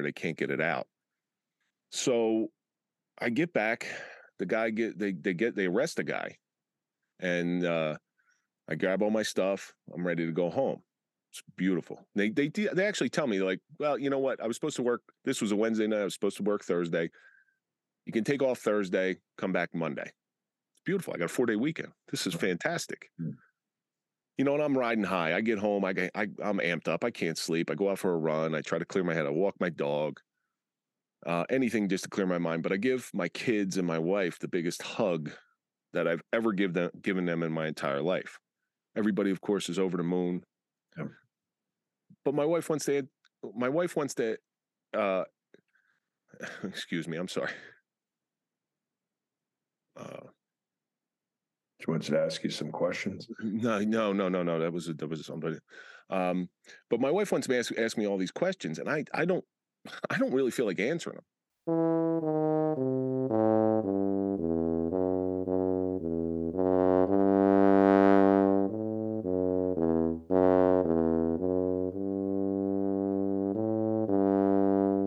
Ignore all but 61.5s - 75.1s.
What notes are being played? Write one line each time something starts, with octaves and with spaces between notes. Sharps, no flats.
E3
D#3
C3
A2
G2
E2
F#2
F#2
E2
F#2
G2
A2
F#2
E2
F#2
E2
F#2
G2
A2
G2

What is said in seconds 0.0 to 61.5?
They can't get it out. So I get back. The guy get they they get they arrest the guy, and uh, I grab all my stuff. I'm ready to go home. It's beautiful. They they they actually tell me like, well, you know what? I was supposed to work. This was a Wednesday night. I was supposed to work Thursday. You can take off Thursday, come back Monday. It's beautiful. I got a four day weekend. This is fantastic. Mm. You know, and I'm riding high. I get home. I, get, I I'm amped up. I can't sleep. I go out for a run. I try to clear my head. I walk my dog. Uh, anything just to clear my mind. But I give my kids and my wife the biggest hug that I've ever give them, given them in my entire life. Everybody, of course, is over the moon. Yeah. But my wife wants to. My wife wants to. Uh, excuse me. I'm sorry. Uh, she wants to ask you some questions. No, no, no, no, no. That was that was somebody. Um, but my wife wants to ask ask me all these questions, and I I don't I don't really feel like answering them.